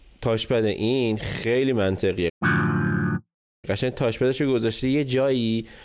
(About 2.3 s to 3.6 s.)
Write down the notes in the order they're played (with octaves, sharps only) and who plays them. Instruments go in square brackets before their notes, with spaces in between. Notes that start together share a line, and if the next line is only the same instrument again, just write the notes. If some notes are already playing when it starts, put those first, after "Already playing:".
[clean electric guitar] F#2 A2 D3 F3 F#3